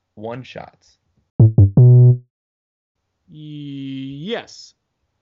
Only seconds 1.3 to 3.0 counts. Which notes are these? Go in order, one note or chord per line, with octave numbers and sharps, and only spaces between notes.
A2
G2
B2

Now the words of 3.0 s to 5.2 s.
Yes.